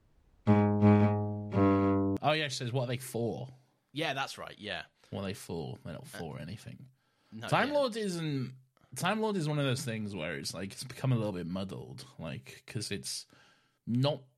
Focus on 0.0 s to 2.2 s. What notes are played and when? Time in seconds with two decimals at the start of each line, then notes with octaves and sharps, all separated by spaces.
0.47 G#2
0.82 G#2
1.53 G2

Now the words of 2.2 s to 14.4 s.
Oh yeah. She says, "What are they for? Yeah, that's right. Yeah, What are they for? They're not for anything." no, Time yeah. Lord isn't. Time Lord is one of those things where it's like it's become a little bit muddled, like because it's not